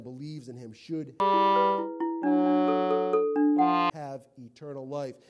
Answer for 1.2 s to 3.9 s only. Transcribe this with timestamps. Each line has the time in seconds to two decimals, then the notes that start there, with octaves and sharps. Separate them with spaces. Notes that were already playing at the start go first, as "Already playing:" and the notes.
Already playing: G3 G#4
1.33 E4
1.56 B4
1.78 E4
2.00 E4
2.23 F#3 D4
2.46 D4
2.68 A4
2.91 A4
3.13 A4
3.36 D4
3.58 F3 F#5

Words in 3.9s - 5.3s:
have eternal life,